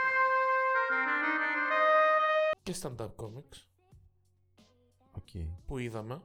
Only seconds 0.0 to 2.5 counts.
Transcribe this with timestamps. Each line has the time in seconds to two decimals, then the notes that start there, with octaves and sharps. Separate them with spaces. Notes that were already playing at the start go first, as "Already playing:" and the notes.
Already playing: C5
0.75 A#4
0.91 C4
1.06 D4
1.22 D#4
1.39 D4
1.55 C5
1.71 D#5
2.19 D#5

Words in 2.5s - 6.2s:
και stand-up comics Οκ. που είδαμε.